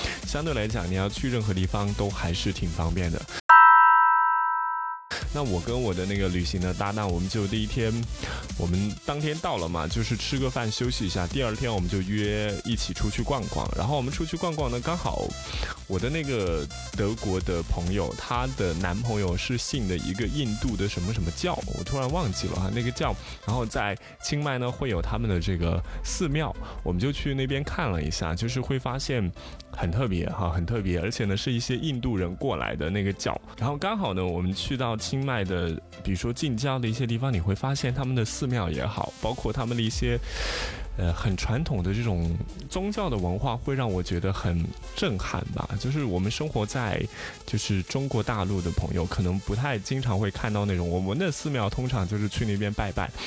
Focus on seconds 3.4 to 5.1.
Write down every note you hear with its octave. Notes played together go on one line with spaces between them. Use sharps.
A#5 B5 E6 G6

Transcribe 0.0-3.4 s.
相对来讲，你要去任何地方都还是挺方便的。